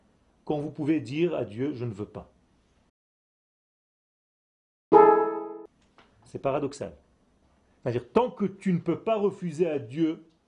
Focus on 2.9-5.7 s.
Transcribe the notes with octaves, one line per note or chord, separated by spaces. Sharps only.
E4 G#4 A4